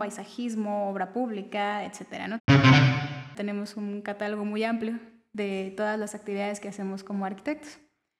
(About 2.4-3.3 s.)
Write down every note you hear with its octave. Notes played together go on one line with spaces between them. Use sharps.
C#3
C3
D3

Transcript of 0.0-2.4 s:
paisajismo, obra pública, etcétera, ¿no?